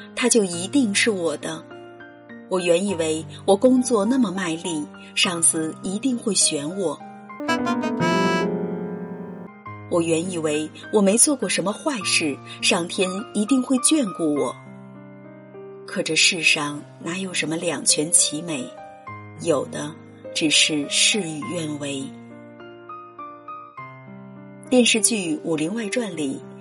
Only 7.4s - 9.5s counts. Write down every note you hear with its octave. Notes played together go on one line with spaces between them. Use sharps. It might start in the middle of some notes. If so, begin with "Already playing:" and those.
Already playing: D4
B3 E4
B3
A#3 F4
A3 D#4
F3 E4
G3
F#3
G#3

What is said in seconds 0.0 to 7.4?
他就一定是我的。我原以为我工作那么卖力，上司一定会选我。